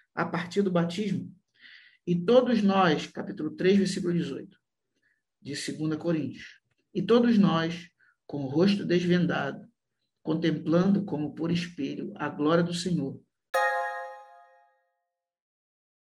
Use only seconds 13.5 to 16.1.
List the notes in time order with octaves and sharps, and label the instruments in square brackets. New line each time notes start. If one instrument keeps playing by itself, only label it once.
[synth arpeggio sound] C5 F5 G#5 D#6 G#6 A#6